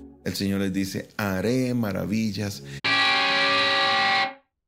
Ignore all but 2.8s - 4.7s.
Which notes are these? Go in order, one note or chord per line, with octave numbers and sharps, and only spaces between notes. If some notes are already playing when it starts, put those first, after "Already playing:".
C#4 G4